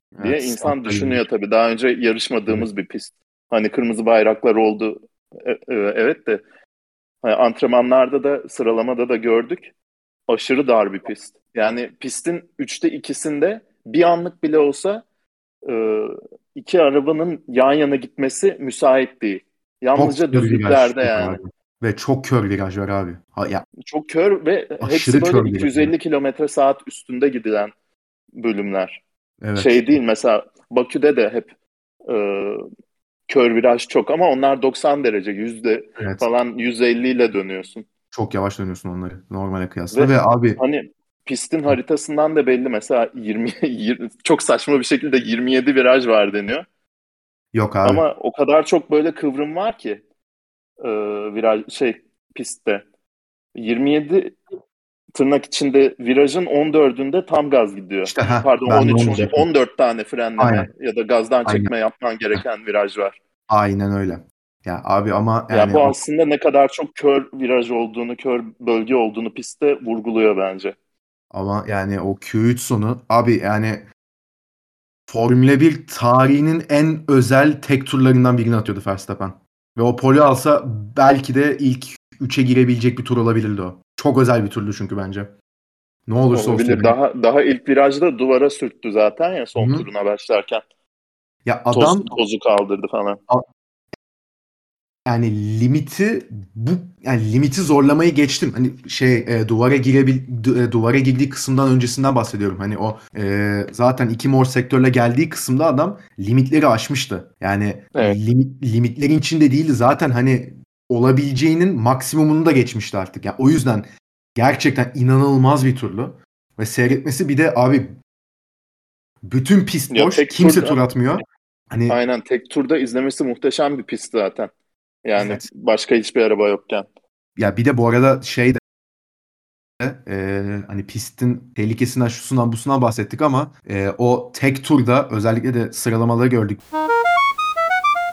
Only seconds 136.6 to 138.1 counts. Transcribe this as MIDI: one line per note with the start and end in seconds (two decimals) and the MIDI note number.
136.73 136.86 63
136.88 137.02 70
137.04 137.16 77
137.17 137.30 85
137.39 137.52 87
137.57 137.67 76
137.70 137.79 78
137.84 137.93 86
137.96 138.09 77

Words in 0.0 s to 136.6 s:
diye evet, insan düşünüyor tabii. Daha önce yarışmadığımız bir pist. Hani kırmızı bayraklar oldu. E, e, evet de hani antrenmanlarda da sıralamada da gördük. Aşırı dar bir pist. Yani pistin üçte ikisinde bir anlık bile olsa iki arabanın yan yana gitmesi müsait değil. Yalnızca düzlüklerde yani. Abi. Ve çok kör viraj var abi. Ha, ya, çok kör ve hepsi böyle 250 kilometre saat üstünde gidilen bölümler. Evet. Şey değil mesela Bakü'de de hep e, kör viraj çok ama onlar 90 derece yüzde evet. falan 150 ile dönüyorsun. Çok yavaş dönüyorsun onları normale kıyasla ve, ve abi hani pistin haritasından da belli mesela 20, 20 çok saçma bir şekilde 27 viraj var deniyor. Yok abi. Ama o kadar çok böyle kıvrım var ki e, viraj şey pistte. 27 tırnak içinde virajın 14'ünde tam gaz gidiyor. İşte, heh, Pardon 13'ünde 14 tane frenleme Aynen. ya da gazdan çekme Aynen. yapman gereken viraj var. Aynen öyle. Ya abi ama yani Ya bu aslında ne kadar çok kör viraj olduğunu, kör bölge olduğunu pistte vurguluyor bence. ama yani o Q3 sonu abi yani Formula 1 tarihinin en özel tek turlarından birini atıyordu Verstappen. Ve o pole alsa belki de ilk 3'e girebilecek bir tur olabilirdi o. Çok özel bir turdu çünkü bence. Ne olursa olsun. Olabilir. Daha daha ilk virajda duvara sürttü zaten ya son Hı. turuna başlarken. Ya Toz, adam tozu kaldırdı falan. yani limiti bu yani limiti zorlamayı geçtim. Hani şey e, duvara girebil du- e, duvara girdiği kısımdan öncesinden bahsediyorum. Hani o e, zaten iki mor sektörle geldiği kısımda adam limitleri aşmıştı. Yani Evet. limit, limitlerin içinde değildi. Zaten hani olabileceğinin maksimumunu da geçmişti artık. Yani o yüzden gerçekten inanılmaz bir turlu ve seyretmesi bir de abi bütün pist Ya boş. Kimse turda- tur atmıyor. Hani Aynen tek turda izlemesi muhteşem bir pist zaten. Yani Evet. başka hiçbir araba yokken. Ya bir de bu arada şey de e, hani pistin tehlikesinden şusundan busundan bahsettik ama e, o tek turda özellikle de sıralamaları gördük